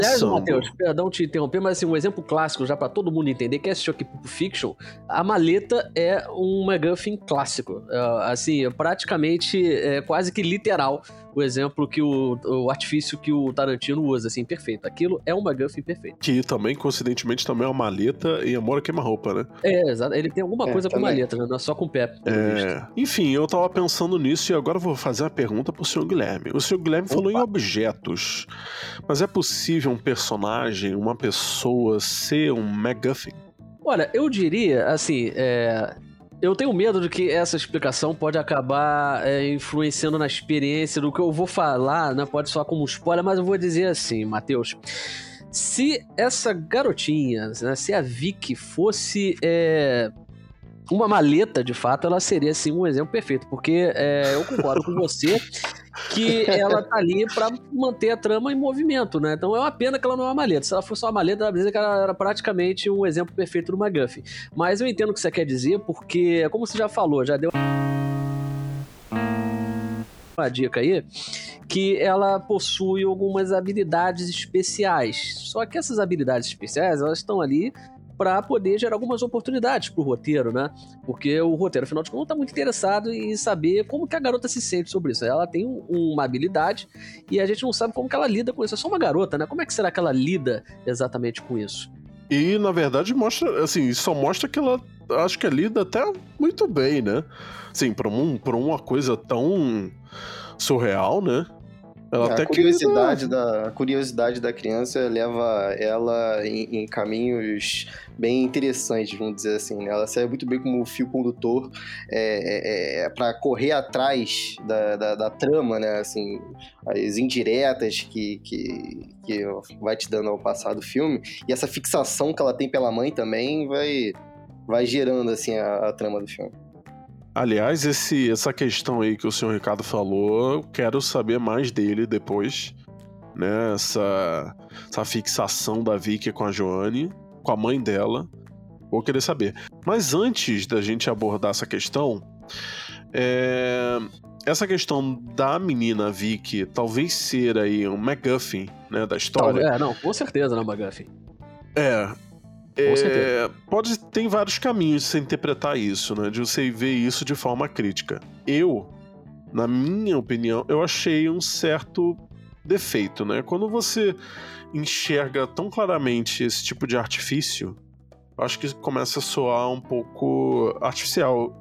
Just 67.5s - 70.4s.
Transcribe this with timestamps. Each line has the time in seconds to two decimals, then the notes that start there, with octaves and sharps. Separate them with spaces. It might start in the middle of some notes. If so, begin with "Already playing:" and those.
67.54 C#3 D#4
69.12 A2 A#3